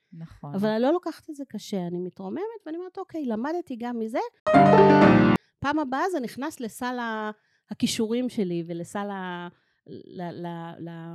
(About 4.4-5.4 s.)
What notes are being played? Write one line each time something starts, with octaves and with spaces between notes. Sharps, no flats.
D#5
G2 D3 G3 F5
D#5
A4
G4
D4
C2 A#2 F3 D#4